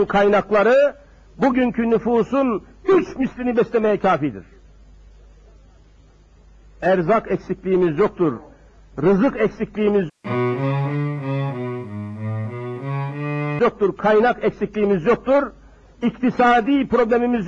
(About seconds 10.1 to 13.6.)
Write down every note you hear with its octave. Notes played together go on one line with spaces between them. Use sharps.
B2
C#3
D3
C#3
B2
G#2
A2
B2
C#3
D3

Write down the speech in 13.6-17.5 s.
yoktur. Kaynak eksikliğimiz yoktur. İktisadi problemimiz